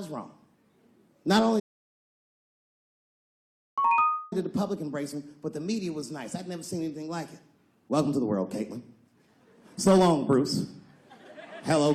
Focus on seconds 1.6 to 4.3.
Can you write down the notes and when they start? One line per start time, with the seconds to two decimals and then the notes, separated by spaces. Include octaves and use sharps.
3.78 C#6
3.84 A#5
3.91 D#7
3.98 D#6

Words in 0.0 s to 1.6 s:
was wrong. Not only